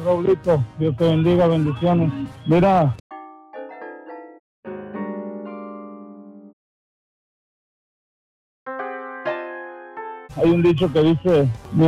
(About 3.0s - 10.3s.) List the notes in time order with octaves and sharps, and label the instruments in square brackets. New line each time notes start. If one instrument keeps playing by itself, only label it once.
[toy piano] D#4 F#4 D#5 G5 D6
C#4 D#4 A4 C5 D#5 G#5
B4 E5 F#5 A#5
D#4 F4 A4 B4 D5 A5
D#4 E4 B4 F5 A5
[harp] D#2 G#2 F#4 F#6
G3 G#3 D4 A#4 A#5 C#6
F5 C6 D6
[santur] C4
G4 G#4 F#5
[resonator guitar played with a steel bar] F4 D#5 A5 [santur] G#5
[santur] A4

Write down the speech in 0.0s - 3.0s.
Raulito, Dios te bendiga, bendiciones. Mira,